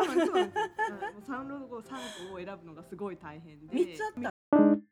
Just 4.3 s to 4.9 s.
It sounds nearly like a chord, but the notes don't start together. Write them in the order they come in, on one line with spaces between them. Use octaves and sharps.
D4 D#4 G#3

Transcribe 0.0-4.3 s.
そうなんです。サウンドロゴ三個を選ぶのがすごい大変で。三つあったんだ。